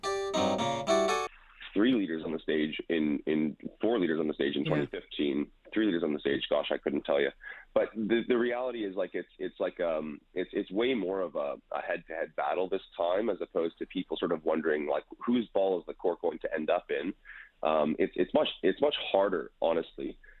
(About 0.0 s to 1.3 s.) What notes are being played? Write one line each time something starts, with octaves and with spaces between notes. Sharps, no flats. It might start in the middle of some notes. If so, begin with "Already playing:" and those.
G4 D5
G2 F#3 G3 C4 D#4
A#2 C#3 A#3
G3 E4 F#4 D5
F#4 A4 D5 G#5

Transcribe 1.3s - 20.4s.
three leaders on the stage in in four leaders on the stage in yeah. 2015 three leaders on the stage gosh i couldn't tell you but the the reality is like it's it's like um it's it's way more of a, a head-to-head battle this time as opposed to people sort of wondering like whose ball is the court going to end up in um it's it's much it's much harder honestly